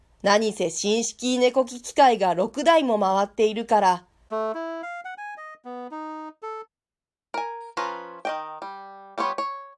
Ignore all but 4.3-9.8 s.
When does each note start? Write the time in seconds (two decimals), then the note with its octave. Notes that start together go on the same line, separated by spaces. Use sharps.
4.31 A3
4.54 E4
4.83 F5
5.05 F#5
5.18 G#5
5.37 D#5
5.65 B3
5.91 D#4
6.42 A4
7.34 A#4 G#5
7.77 F3 C#4 F4 B4 A#5
8.25 D#3 D#5 G5
8.62 G3
9.18 G3 B3 F4 C#5
9.38 C#5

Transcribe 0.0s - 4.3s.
何せ新式猫き機械が六台も回っているから、